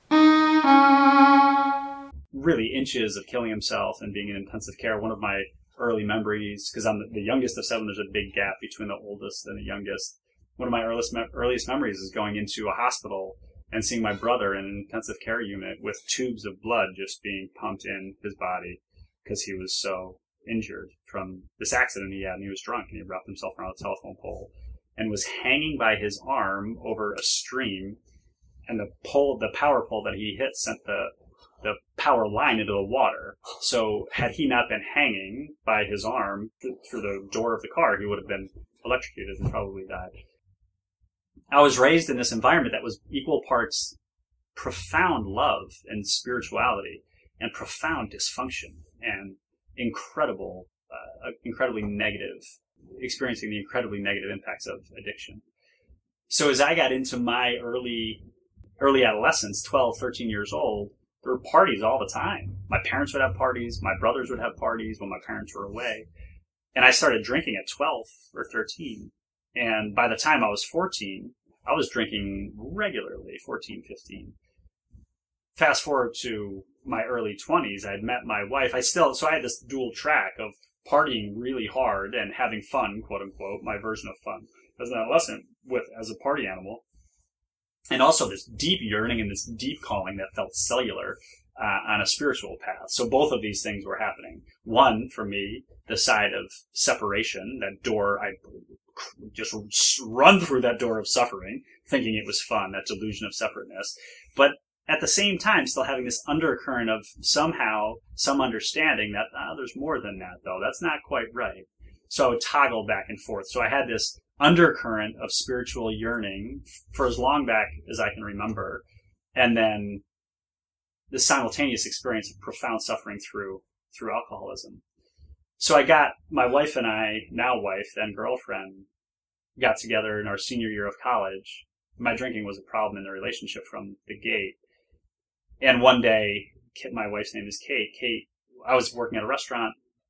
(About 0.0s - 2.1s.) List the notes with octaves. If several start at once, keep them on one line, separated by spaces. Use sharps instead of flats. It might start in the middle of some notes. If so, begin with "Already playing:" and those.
D#4
C#4